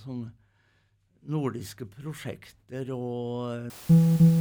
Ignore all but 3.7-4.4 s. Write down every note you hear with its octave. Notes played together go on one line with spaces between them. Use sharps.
E3
E3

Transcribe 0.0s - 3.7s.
sånn nordiske prosjekter og